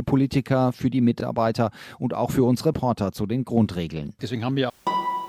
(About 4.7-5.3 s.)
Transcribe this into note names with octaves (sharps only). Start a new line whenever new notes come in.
B5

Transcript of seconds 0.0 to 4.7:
Politiker, für die Mitarbeiter und auch für uns Reporter zu den Grundregeln. Deswegen haben wir